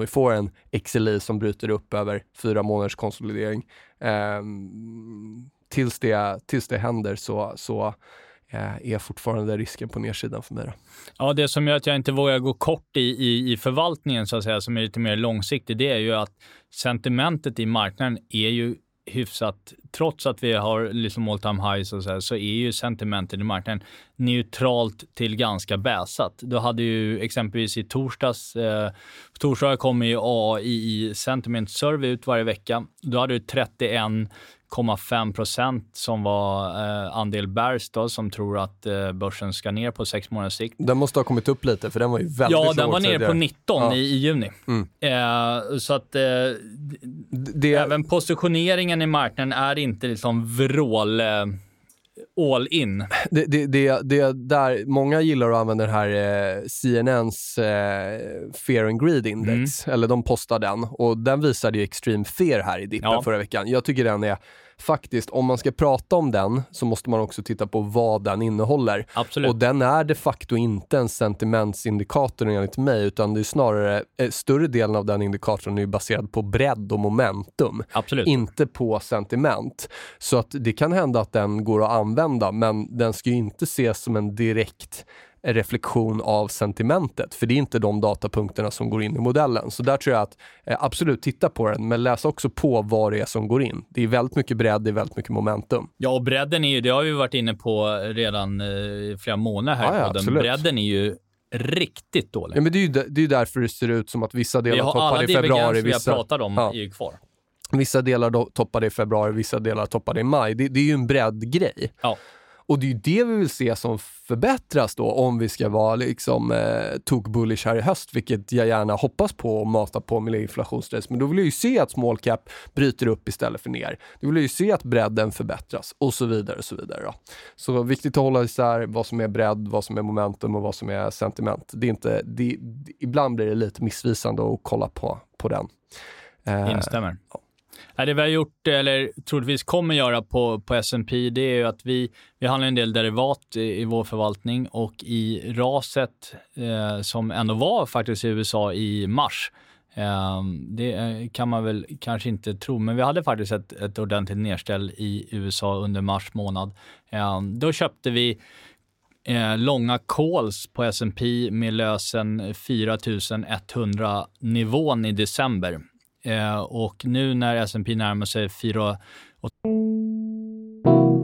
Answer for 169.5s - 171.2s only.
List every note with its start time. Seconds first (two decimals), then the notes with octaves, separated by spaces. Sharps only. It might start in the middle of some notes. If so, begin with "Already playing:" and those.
169.65 A3
170.85 C3 E3 F#3 A#3 E4 F#4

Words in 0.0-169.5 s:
vi får en XLI som bryter upp över fyra månaders konsolidering. Eh, tills, det, tills det händer så, så Eh, är fortfarande risken på nedsidan för mig. Då. Ja, det som gör att jag inte vågar gå kort i, i, i förvaltningen, så att säga, som är lite mer långsiktig, det är ju att sentimentet i marknaden är ju hyfsat, trots att vi har liksom all time highs och så, här, så är ju sentimentet i marknaden neutralt till ganska bäsat. Du hade ju exempelvis i torsdags, eh, torsdag kommer ju AI Sentiment Survey ut varje vecka. Då hade du 31 0,5 procent som var eh, andel Bears då, som tror att eh, börsen ska ner på sex månaders sikt. Den måste ha kommit upp lite, för den var ju väldigt Ja, den var nere på 19 ja. i, i, juni. Mm. Eh, så att eh, det... även positioneringen i marknaden är inte liksom vrål eh, all in. Det, det, det, det där, många gillar att använda den här eh, CNNs eh, Fear and Greed Index, mm. eller de postar den och den visade ju Extreme Fear här i dippen ja. förra veckan. Jag tycker den är faktiskt, om man ska prata om den så måste man också titta på vad den innehåller. Absolut. Och den är de facto inte en sentimentsindikator enligt mig, utan det är snarare, eh, större delen av den indikatorn är baserad på bredd och momentum. Absolut. Inte på sentiment. Så att det kan hända att den går att använda, men den ska ju inte ses som en direkt reflektion av sentimentet, för det är inte de datapunkterna som går in i modellen. Så där tror jag att eh, absolut titta på den, men läs också på vad det är som går in. Det är väldigt mycket bredd, det är väldigt mycket momentum. Ja, och bredden är ju, det har vi varit inne på redan eh, flera månader här ja, ja, podden. Bredden är ju riktigt dålig. Ja, men det är ju det är därför det ser ut som att vissa delar toppar i februari. Vissa... vi har pratat om ja. är ju kvar. Vissa delar toppade i februari, vissa delar toppade i maj. Det, det är ju en breddgrej. Ja. Och det är ju det vi vill se som förbättras då om vi ska vara liksom eh, tok-bullish här i höst, vilket jag gärna hoppas på och mata på med inflationsstress. Men då vill jag ju se att small cap bryter upp istället för ner. Då vill jag ju se att bredden förbättras och så vidare och så vidare. Då. Så viktigt att hålla isär vad som är bredd, vad som är momentum och vad som är sentiment. Det är inte, det, ibland blir det lite missvisande att kolla på, på den. Eh, Instämmer. Ja. Det vi har gjort, eller troligtvis kommer göra på, på S&P det är ju att vi, vi handlar en del derivat i, i vår förvaltning och i raset eh, som ändå var faktiskt i USA i mars, ehm, det eh, kan man väl kanske inte tro, men vi hade faktiskt ett, ett ordentligt nedställ i USA under mars månad. Ehm, då köpte vi eh, långa calls på S&P med lösen 4100 nivån i december. Eh, och nu när S&P närmar sig 4